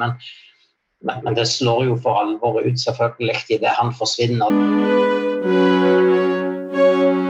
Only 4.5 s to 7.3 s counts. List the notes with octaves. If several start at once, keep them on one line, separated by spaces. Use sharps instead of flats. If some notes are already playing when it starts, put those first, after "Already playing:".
Already playing: G#3 B3 D4
B4
F#3 C#4 B4
C#5
F#3 C#4 C#5